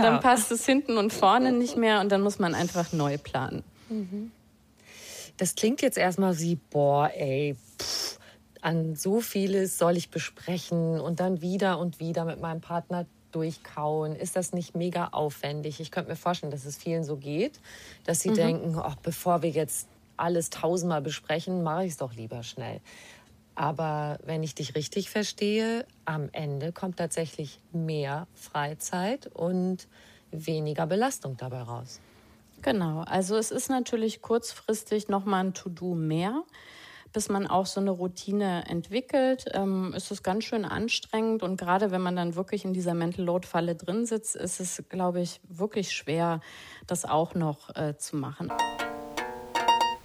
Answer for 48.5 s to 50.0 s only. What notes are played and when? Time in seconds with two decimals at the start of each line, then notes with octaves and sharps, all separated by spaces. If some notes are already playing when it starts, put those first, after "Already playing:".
Already playing: D3 A#3
48.59 A#5
48.79 D3 A#3
49.17 B2 A#3
49.55 B2 A#3 A#5
49.68 A#5
49.81 A#5